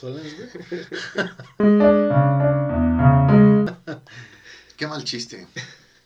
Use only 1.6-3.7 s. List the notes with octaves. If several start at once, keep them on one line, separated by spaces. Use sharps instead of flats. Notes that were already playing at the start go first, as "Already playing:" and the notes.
Already playing: G#3
D4
C#3
D4
E2
C#3
G#3